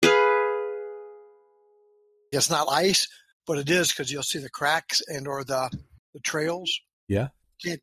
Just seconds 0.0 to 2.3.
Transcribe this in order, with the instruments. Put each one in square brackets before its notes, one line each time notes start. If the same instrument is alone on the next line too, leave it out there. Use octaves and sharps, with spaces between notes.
[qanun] G#4 B4 F5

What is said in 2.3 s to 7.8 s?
it's not ice, but it is because you'll see the cracks and or the the trails. Yeah, can't